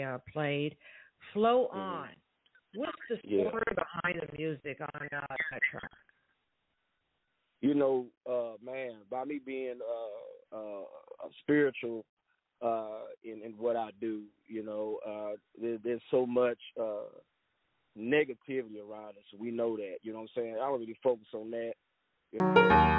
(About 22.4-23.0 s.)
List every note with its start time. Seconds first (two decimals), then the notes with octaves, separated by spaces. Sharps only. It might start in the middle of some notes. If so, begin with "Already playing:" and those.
Already playing: D#3 F#3
22.56 A#4
22.70 D#2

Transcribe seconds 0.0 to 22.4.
uh, played, "Flow mm-hmm. On." What's the story yeah. behind the music on uh, that track? You know, uh, man, by me being uh, uh, spiritual uh, in, in what I do, you know, uh, there, there's so much uh, negativity around us. We know that. You know what I'm saying? I don't really focus on that. You